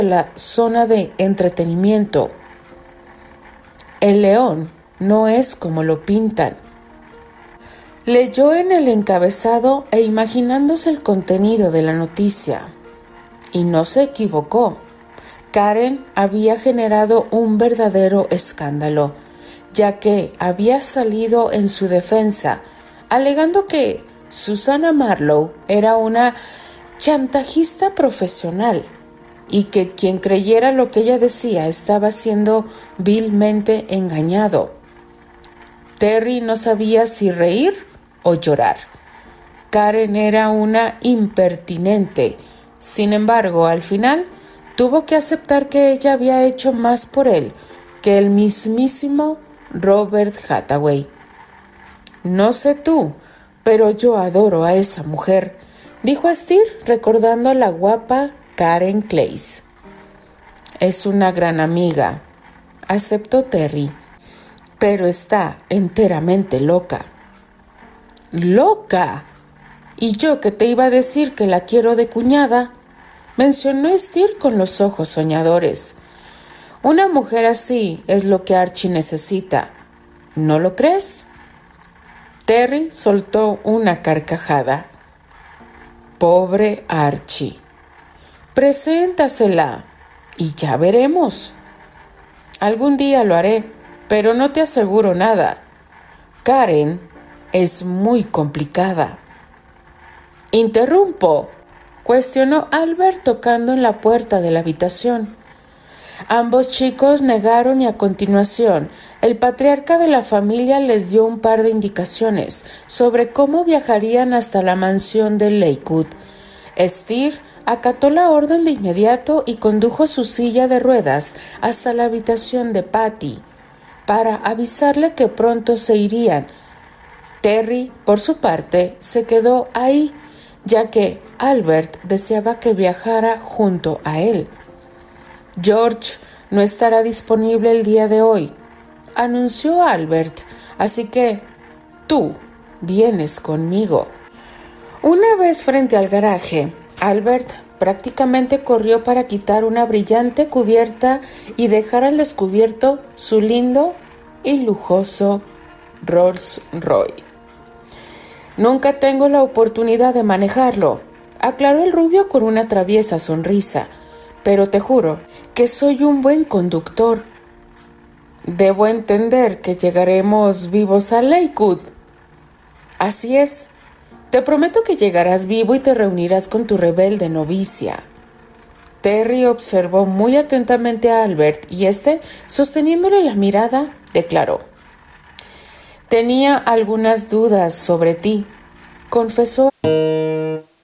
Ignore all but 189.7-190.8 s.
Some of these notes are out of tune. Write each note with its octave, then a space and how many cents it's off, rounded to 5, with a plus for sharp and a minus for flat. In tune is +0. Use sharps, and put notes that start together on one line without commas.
D#3 +20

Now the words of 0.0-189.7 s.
la zona de entretenimiento. El león no es como lo pintan. Leyó en el encabezado e imaginándose el contenido de la noticia. Y no se equivocó. Karen había generado un verdadero escándalo ya que había salido en su defensa, alegando que Susana Marlowe era una chantajista profesional y que quien creyera lo que ella decía estaba siendo vilmente engañado. Terry no sabía si reír o llorar. Karen era una impertinente. Sin embargo, al final tuvo que aceptar que ella había hecho más por él que el mismísimo Robert Hathaway. No sé tú, pero yo adoro a esa mujer, dijo Steer recordando a la guapa Karen Clays. Es una gran amiga, aceptó Terry, pero está enteramente loca. ¿Loca? Y yo que te iba a decir que la quiero de cuñada, mencionó Steer con los ojos soñadores. Una mujer así es lo que Archie necesita. ¿No lo crees? Terry soltó una carcajada. Pobre Archie. Preséntasela y ya veremos. Algún día lo haré, pero no te aseguro nada. Karen es muy complicada. Interrumpo, cuestionó Albert tocando en la puerta de la habitación. Ambos chicos negaron y a continuación el patriarca de la familia les dio un par de indicaciones sobre cómo viajarían hasta la mansión de Lakewood. Steer acató la orden de inmediato y condujo su silla de ruedas hasta la habitación de Patty para avisarle que pronto se irían. Terry, por su parte, se quedó ahí, ya que Albert deseaba que viajara junto a él. George no estará disponible el día de hoy, anunció Albert, así que tú vienes conmigo. Una vez frente al garaje, Albert prácticamente corrió para quitar una brillante cubierta y dejar al descubierto su lindo y lujoso Rolls Royce. Nunca tengo la oportunidad de manejarlo, aclaró el rubio con una traviesa sonrisa pero te juro que soy un buen conductor. Debo entender que llegaremos vivos a Lakewood. Así es. Te prometo que llegarás vivo y te reunirás con tu rebelde novicia. Terry observó muy atentamente a Albert y éste, sosteniéndole la mirada, declaró Tenía algunas dudas sobre ti, confesó